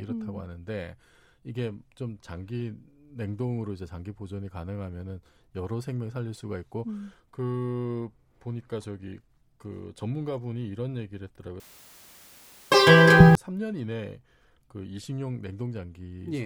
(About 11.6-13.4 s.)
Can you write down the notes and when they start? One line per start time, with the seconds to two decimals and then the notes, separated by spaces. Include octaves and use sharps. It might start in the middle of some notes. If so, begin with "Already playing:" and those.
12.72 G4 C5
12.87 E3 E4
13.07 G#4 G5
13.20 E3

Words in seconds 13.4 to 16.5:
3년 이내 그 이식용 냉동 장기 예.